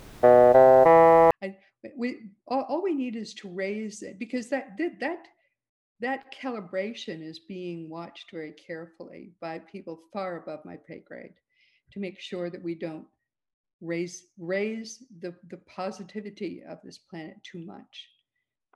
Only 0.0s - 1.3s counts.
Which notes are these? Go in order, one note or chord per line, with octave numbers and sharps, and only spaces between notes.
B2
C3
E3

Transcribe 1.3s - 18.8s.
I we all, all we need is to raise it because that that that that calibration is being watched very carefully by people far above my pay grade to make sure that we don't raise raise the the positivity of this planet too much.